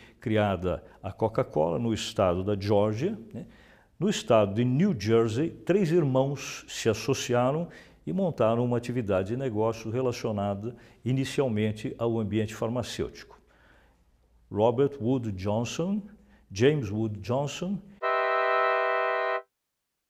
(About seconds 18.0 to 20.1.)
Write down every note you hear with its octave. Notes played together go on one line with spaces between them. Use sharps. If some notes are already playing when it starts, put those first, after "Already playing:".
G4 B4 D#5 E5 C6 E6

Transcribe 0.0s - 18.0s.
criada a Coca-Cola no estado da Geórgia, né? no estado de New Jersey, três irmãos se associaram e montaram uma atividade de negócio relacionada inicialmente ao ambiente farmacêutico. Robert Wood Johnson, James Wood Johnson